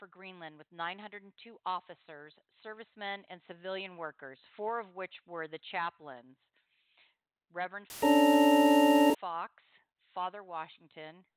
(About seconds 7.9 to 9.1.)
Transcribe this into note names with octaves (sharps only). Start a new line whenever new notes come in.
C#4 D4 A4 A#5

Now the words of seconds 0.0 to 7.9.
for Greenland with 902 officers, servicemen, and civilian workers, four of which were the chaplains Reverend